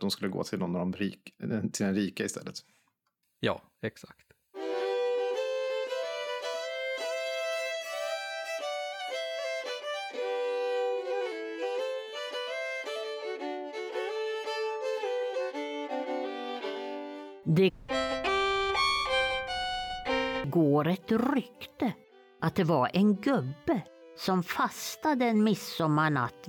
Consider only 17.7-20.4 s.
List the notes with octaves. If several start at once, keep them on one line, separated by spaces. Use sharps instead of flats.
C4 E5
G4
C#6 D6
C5 G5
F#5
C4 A#4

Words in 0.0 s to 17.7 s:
de skulle gå till någon av de rik, till den rika istället. Ja, exakt. Det